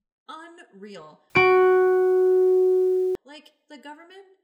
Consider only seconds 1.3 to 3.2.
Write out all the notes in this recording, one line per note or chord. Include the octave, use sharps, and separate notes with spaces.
F#4 D7